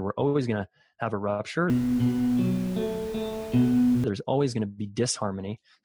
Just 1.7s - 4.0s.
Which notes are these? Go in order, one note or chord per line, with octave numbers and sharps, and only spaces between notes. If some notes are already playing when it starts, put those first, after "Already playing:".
Already playing: B2
B2
F#3
A3
A3
B2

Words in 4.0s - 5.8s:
There's always going to be disharmony.